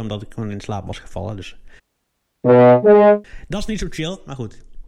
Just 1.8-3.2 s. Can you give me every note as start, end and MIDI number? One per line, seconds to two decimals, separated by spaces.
2.45 2.72 47
2.85 3.10 56